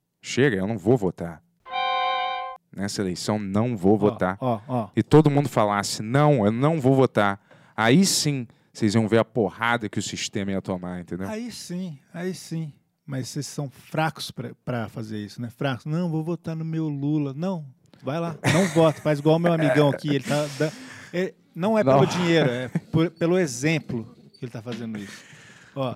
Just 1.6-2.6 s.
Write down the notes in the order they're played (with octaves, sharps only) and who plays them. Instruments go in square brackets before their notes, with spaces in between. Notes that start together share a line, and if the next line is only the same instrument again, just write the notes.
[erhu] C5 [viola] F#5 G5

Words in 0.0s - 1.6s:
chega, eu não vou votar.